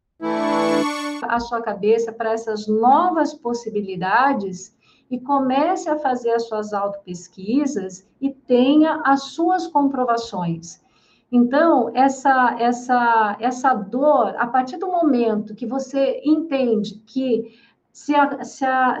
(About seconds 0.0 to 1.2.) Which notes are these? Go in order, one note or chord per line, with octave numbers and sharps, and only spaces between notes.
E3 A3 D4 E4 C#6